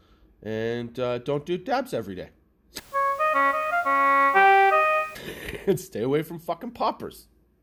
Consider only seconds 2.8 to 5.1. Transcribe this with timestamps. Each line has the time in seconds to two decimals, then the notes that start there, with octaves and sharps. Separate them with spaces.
2.94 C#5
3.19 D#5
3.34 C#4
3.53 D#5
3.72 F5
3.85 C#4
4.35 G4
4.71 D#5